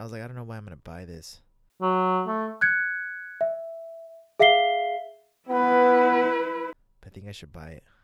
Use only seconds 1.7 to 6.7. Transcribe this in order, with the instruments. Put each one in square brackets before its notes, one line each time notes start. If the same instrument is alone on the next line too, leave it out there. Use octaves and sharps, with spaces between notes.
[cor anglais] F#3
A3
[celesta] F#6 G#6 C#7
E5
G#4 E5 F5 B6 C7 G7
[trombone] B3 [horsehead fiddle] E4 B4